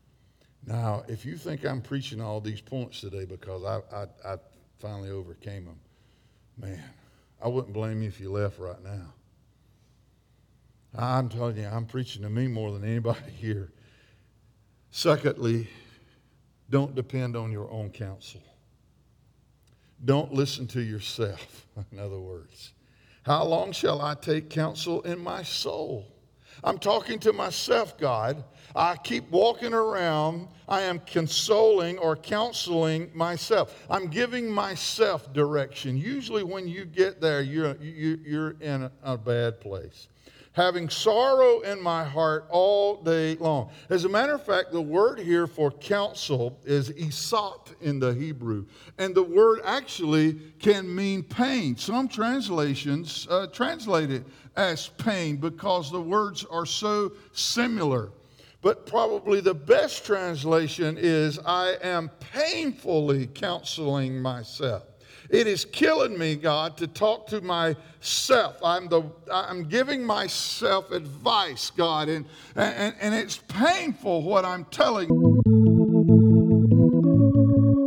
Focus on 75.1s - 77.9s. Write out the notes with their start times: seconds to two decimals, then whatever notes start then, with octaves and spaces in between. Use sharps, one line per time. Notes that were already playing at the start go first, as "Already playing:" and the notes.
Already playing: E3 B3
75.25 A2
75.46 A2 A3
75.67 E3
75.88 E3
76.09 A2 A3
76.30 E3
76.51 A2
76.71 E3 B3
76.93 E3
77.03 C#4
77.14 A2
77.35 A2
77.57 A2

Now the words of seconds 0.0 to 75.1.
Now, if you think I'm preaching all these points today because I, I, I finally overcame them, man, I wouldn't blame you if you left right now. I'm telling you, I'm preaching to me more than anybody here. Secondly, don't depend on your own counsel. Don't listen to yourself, in other words. How long shall I take counsel in my soul? I'm talking to myself, God. I keep walking around. I am consoling or counseling myself. I'm giving myself direction. Usually, when you get there, you're, you're in a bad place having sorrow in my heart all day long. As a matter of fact, the word here for counsel is isat in the Hebrew. And the word actually can mean pain. Some translations uh, translate it as pain because the words are so similar. But probably the best translation is I am painfully counseling myself. It is killing me, God, to talk to myself. I'm, the, I'm giving myself advice, God, and, and, and it's painful what I'm telling